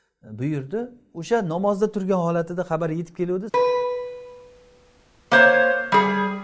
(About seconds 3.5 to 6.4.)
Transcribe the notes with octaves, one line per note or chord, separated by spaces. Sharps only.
B4
A#3 C5 C#5
G3 G#4